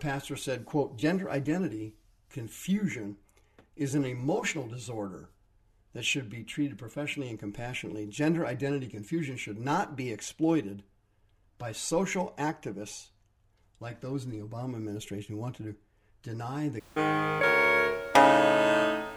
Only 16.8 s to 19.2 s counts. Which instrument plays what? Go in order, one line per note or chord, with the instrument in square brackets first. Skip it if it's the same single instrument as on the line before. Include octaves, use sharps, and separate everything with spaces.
[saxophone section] G#2 D#3
D2 A#4 C#5
[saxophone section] A2 D#4 [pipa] C#3